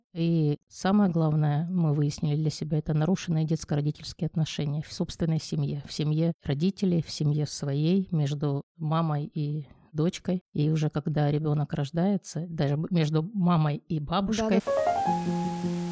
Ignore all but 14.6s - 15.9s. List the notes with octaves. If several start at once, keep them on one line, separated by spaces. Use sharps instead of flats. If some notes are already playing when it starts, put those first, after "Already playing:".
C#5
D#5
F5
G5
F3 G#5
F3
F3
F3